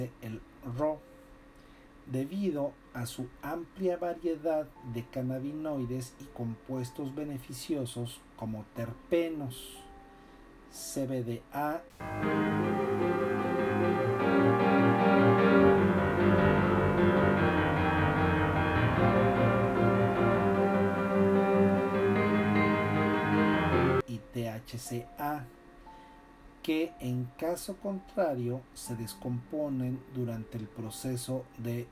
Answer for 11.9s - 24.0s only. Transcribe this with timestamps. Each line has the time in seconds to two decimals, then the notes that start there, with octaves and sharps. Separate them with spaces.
12.00 G#1
12.20 G#2 D#3 G#3
12.40 G#2
12.60 F3 C4 G4
12.80 G#2
12.99 F3 C4 G4
13.20 G#2
13.39 F3 C4 G4
13.59 G#2
13.80 F3 C4 G4
13.99 A#2
14.19 G3 A#3 C#4 G4
14.39 A#2
14.59 G3 A#3 C#4 G4
14.78 A#2
14.98 G3 A#3 C#4 G4
15.19 A#2
15.38 G3 A#3 C#4 G4
15.58 G1
15.78 G2 F3
15.98 G1
16.17 G2 F3
16.38 G1
16.57 G2 F3
16.77 G1
16.97 G2 F3
17.17 G1
17.37 F2 D#3
17.57 G1
17.76 F2 D#3
17.97 G1
18.16 F2 D#3
18.36 G1
18.56 F2 D#3
18.75 A#1
18.96 A#2 G3 C4 F4
19.16 A#1
19.35 A#2 G3 C4 F4
19.55 A#1
19.75 A#2 G3 C4 F4
19.95 A#1
20.15 A#2 G3 C4 F4
20.34 G2
20.54 G3 C4 G4
20.74 G2
20.94 G3 C4 G4
21.15 G2
21.34 G3 C4 G4
21.54 G2
21.74 G3 C4 G4
21.94 G#2
22.13 D#3 G#3
22.34 G#2
22.54 D#3 G#3
22.74 G#2
22.94 D#3 G#3
23.14 G#2
23.32 D#3
23.37 G#3
23.52 F2
23.72 C3 F3